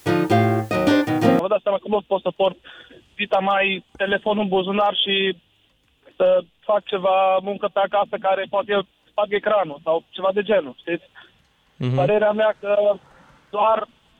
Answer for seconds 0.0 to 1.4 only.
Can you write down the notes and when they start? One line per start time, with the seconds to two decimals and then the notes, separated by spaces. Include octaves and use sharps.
0.06 D3 F3 D#4 F4
0.30 A2 F4 G4 F5
0.71 D#2 F#3 D#5
0.87 D4 D#4 F#4 G4 C5
1.07 B2 D#3
1.21 D#3 F3 G3 A#3 C4 C#4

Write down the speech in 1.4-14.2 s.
Vă dați seama că nu pot să port dita mai telefonul în buzunar și să fac ceva muncă pe acasă care poate eu sparg ecranul sau ceva de genul, știți? Mhm. Părerea mea că doar